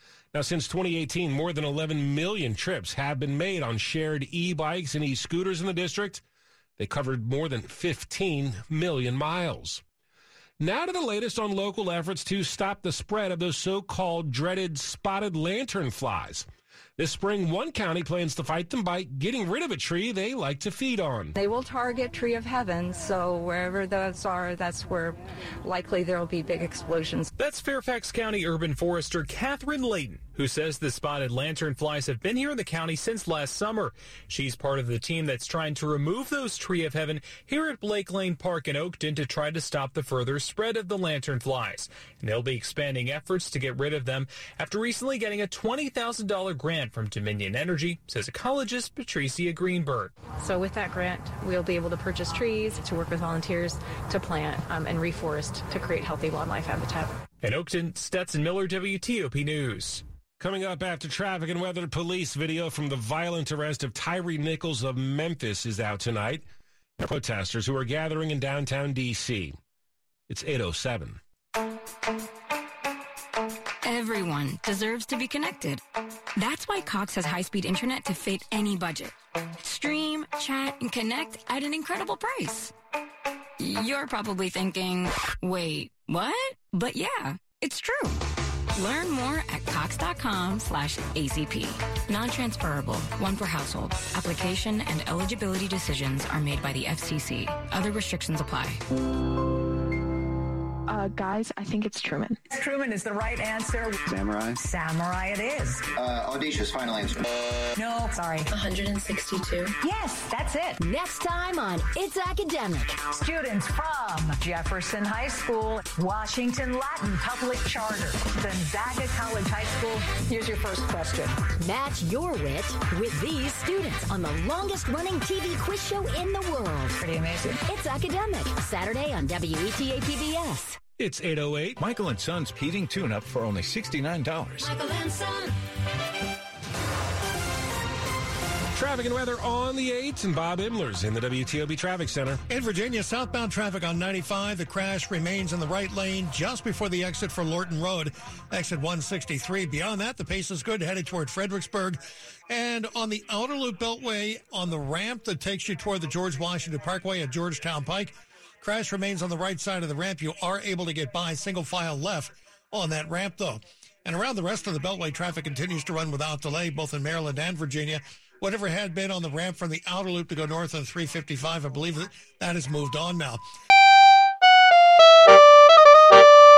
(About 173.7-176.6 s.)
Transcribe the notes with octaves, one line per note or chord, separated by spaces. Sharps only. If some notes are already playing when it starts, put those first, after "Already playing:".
Already playing: G5
F#5
F5
E5
G4 A#4 D5
E5
D#5
D5
D#5
G4 A#4 D5